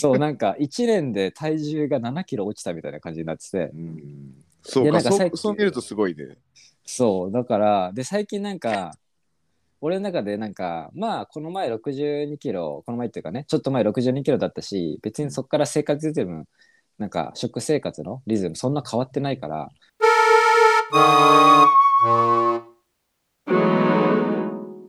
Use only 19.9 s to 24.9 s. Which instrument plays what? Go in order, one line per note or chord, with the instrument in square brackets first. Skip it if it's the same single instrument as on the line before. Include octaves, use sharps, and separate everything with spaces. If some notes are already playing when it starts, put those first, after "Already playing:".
[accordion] A4 A#4
[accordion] D3 D#3 D#6 [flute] C#6
[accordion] A#2
[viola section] E3 F#3 G#3 A3 B3 D#4